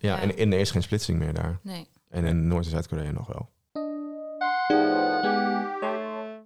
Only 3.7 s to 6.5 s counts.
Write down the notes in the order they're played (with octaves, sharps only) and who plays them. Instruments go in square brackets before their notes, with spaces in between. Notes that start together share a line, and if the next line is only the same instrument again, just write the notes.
[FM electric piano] D4 D#5
[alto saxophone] F#5 [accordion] C6
[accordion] A2 F3 B3 [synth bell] D#4 G#4 D5 [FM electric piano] G4
[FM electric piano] G#3 B3 G#5 [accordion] G4
[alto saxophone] A3 [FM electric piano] C#5 A5 C6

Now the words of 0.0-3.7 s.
Ja, en, en er is geen splitsing meer daar. Nee. En in Noord- en Zuid-Korea nog wel.